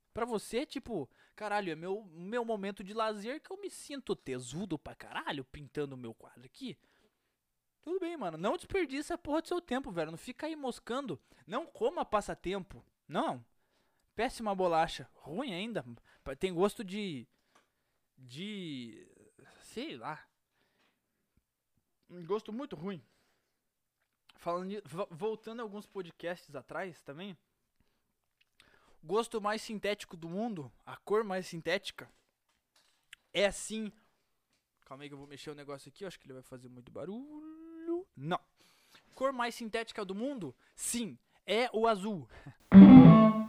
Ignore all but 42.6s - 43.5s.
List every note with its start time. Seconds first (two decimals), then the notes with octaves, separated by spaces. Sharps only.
42.74 G3
42.81 D4
42.89 C4
42.96 E3
43.04 A3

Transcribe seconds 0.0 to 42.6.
Pra você, tipo, caralho, é meu, meu momento de lazer que eu me sinto tesudo pra caralho pintando o meu quadro aqui. Tudo bem, mano. Não desperdiça a porra do seu tempo, velho. Não fica aí moscando. Não coma passatempo. Não. Péssima bolacha. Ruim ainda. Tem gosto de. De. Sei lá. Um gosto muito ruim. Falando de, voltando a alguns podcasts atrás também. Gosto mais sintético do mundo, a cor mais sintética, é assim. Calma aí que eu vou mexer o negócio aqui, acho que ele vai fazer muito barulho. Não. Cor mais sintética do mundo? Sim, é o azul.